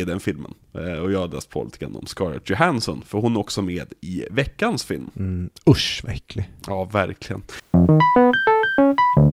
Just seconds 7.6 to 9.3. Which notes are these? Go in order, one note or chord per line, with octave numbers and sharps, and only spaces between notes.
F2
D#3
B5
B3
G6
A4
G6
C#4
B5
D2